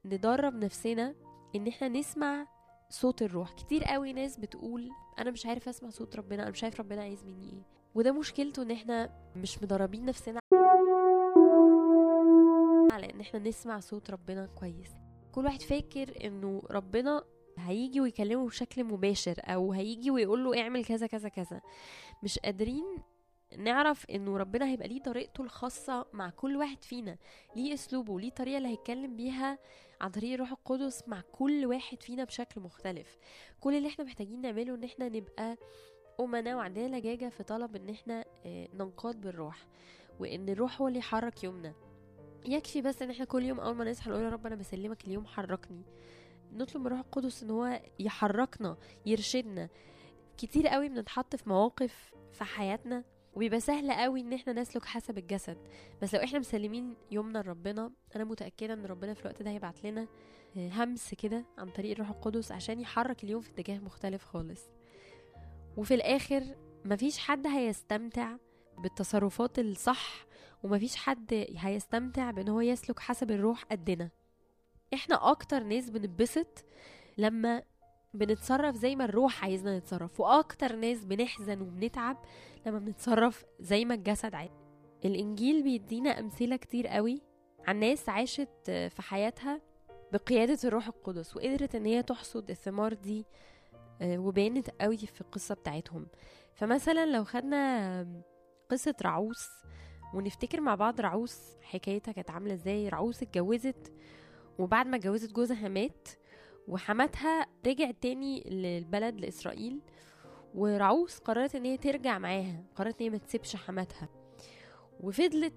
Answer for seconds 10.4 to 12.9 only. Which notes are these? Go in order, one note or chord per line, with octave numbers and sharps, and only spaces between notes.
F#4
E4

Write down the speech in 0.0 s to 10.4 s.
ندرب نفسنا إن إحنا نسمع صوت الروح. كتير قوي ناس بتقول أنا مش عارف أسمع صوت ربنا أنا مش عارف ربنا عايز مني إيه. وده مشكلته إن إحنا مش مدربين نفسنا